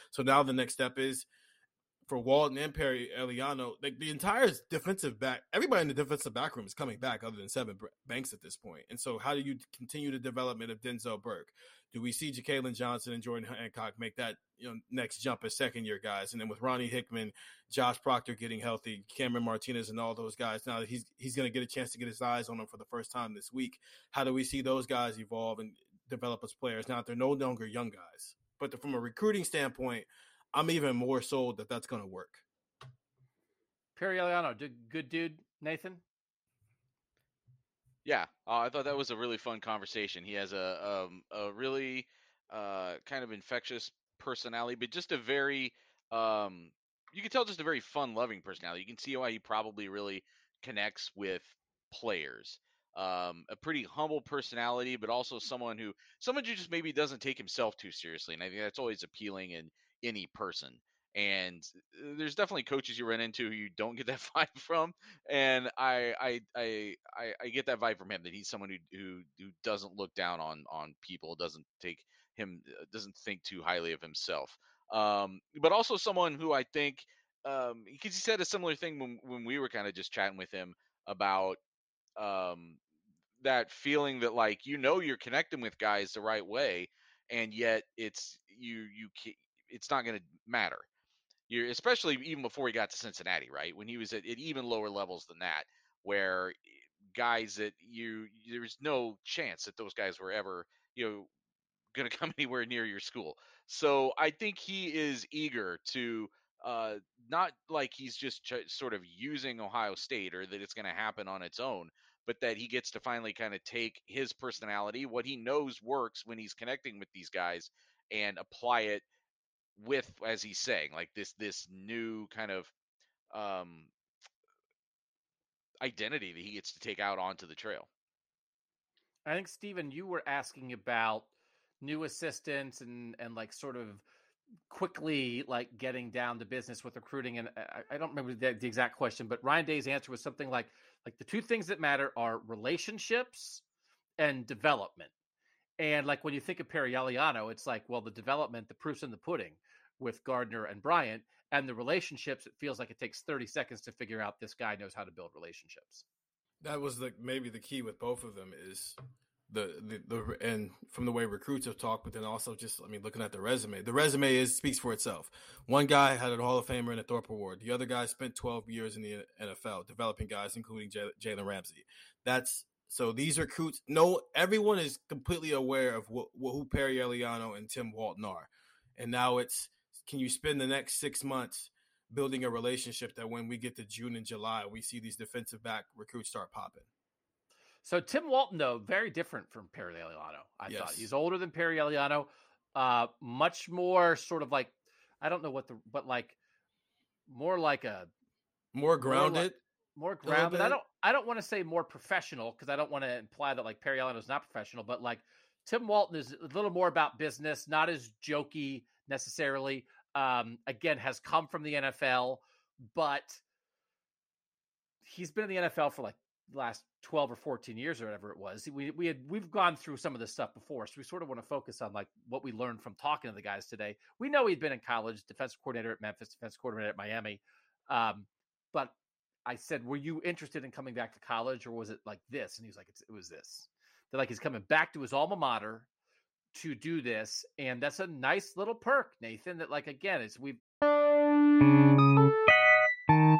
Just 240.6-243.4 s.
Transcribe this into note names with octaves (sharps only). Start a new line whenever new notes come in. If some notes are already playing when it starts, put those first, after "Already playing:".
D4
C#3
D#6
A4
D#5 F#5 B6
D#3 A5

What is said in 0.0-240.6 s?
So now the next step is for Walton and Perry Eliano, like the entire defensive back, everybody in the defensive back room is coming back other than Sevyn Banks at this point. And so, how do you continue the development of Denzel Burke? Do we see Jakailin Johnson and Jordan Hancock make that you know next jump as second year guys? And then with Ronnie Hickman, Josh Proctor getting healthy, Cameron Martinez, and all those guys, now that he's he's going to get a chance to get his eyes on them for the first time this week, how do we see those guys evolve and develop as players? Now that they're no longer young guys, but from a recruiting standpoint I'm even more sold that that's going to work. Perry Eliano, good dude, Nathan. Yeah, uh, I thought that was a really fun conversation. He has a um, a really uh, kind of infectious personality, but just a very um, you can tell just a very fun loving personality. You can see why he probably really connects with players. Um, a pretty humble personality, but also someone who someone who just maybe doesn't take himself too seriously, and I think that's always appealing in any person. And uh, there's definitely coaches you run into who you don't get that vibe from, and I I I I, get that vibe from him that he's someone who, who who doesn't look down on on people, doesn't take him, uh, doesn't think too highly of himself, um, but also someone who I think um, because he said a similar thing when when we were kind of just chatting with him about um, that feeling that like you know you're connecting with guys the right way and yet it's you you it's not going to matter. You're especially even before he got to Cincinnati, right? When he was at, at even lower levels than that, where guys that you there's no chance that those guys were ever you know going to come anywhere near your school. So I think he is eager to uh, not like he's just ch- sort of using Ohio State or that it's going to happen on its own, but that he gets to finally kind of take his personality, what he knows works when he's connecting with these guys, and apply it with, as he's saying, like this this new kind of um, identity that he gets to take out onto the trail. I think Stephen, you were asking about new assistants and and like sort of quickly like getting down to business with recruiting and uh, I, I don't remember the, the, exact question but ryan day's answer was something like like the two things that matter are relationships and development. And like when you think of perry eliano it's like well the development the proof's in the pudding with gardner and bryant and the relationships it feels like it takes 30 seconds to figure out this guy knows how to build relationships. That was the maybe the key with both of them is the, the the and from the way recruits have talked, but then also just I mean looking at the resume, the resume is speaks for itself. One guy had a Hall of Famer and a Thorpe Award. The other guy spent 12 years in the NFL developing guys, including Jalen Ramsey. That's so these recruits. No, everyone is completely aware of who Perry Eliano and Tim Walton are, and now it's can you spend the next six months building a relationship that when we get to June and July, we see these defensive back recruits start popping. So Tim Walton, though, very different from Perry Eliano. I yes. thought he's older than Perry Eliano, uh, much more sort of like I don't know what the but like more like a more grounded, more, like, more grounded. I don't I don't want to say more professional because I don't want to imply that like Perry Eliano is not professional, but like Tim Walton is a little more about business, not as jokey necessarily. Um, again, has come from the NFL, but he's been in the NFL for like last 12 or 14 years or whatever it was we, we had we've gone through some of this stuff before. So we sort of want to focus on like what we learned from talking to the guys today. We know he'd been in college defensive coordinator at memphis defensive coordinator at miami um, but i said were you interested in coming back to college or was it like this? And he was like it was this. They're like he's coming back to his alma mater to do this and that's a nice little perk nathan that like again it's we've,